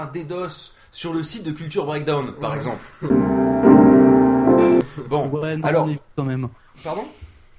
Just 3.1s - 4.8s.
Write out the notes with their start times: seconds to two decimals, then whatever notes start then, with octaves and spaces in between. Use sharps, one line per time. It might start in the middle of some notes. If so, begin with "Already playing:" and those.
Already playing: D2 C3 G3 A#3
3.63 D2 C3 G3 A#3
4.47 C3 G3 C4 F4 A4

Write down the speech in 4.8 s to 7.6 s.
Bon, Ouais, non, alors, on évite quand même. pardon?